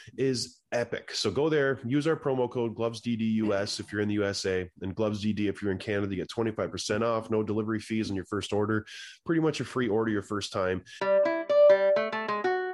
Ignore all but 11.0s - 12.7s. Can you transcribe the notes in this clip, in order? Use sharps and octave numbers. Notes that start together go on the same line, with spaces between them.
G3
E4
D5
G3
A3
A3
G#3
F#4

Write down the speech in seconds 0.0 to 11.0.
is epic. So go there, use our promo code GlovesDDUS if you're in the USA and GlovesDD if you're in Canada. You get 25% off, no delivery fees on your first order. Pretty much a free order your first time